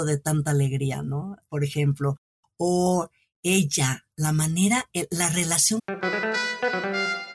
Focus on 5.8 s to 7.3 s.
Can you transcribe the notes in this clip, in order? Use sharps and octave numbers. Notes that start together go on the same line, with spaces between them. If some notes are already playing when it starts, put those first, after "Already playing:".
G3
F#3 B4
G#3
A3
B4
B3 B4
F#3
G3
F5